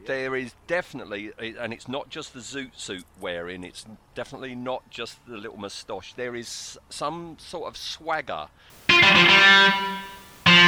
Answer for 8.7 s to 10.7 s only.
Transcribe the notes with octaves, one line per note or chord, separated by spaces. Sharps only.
F4
G3
F3
G3
F3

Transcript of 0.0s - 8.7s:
Yeah. there is definitely, and it's not just the zoot suit wearing, it's definitely not just the little moustache. There is some sort of swagger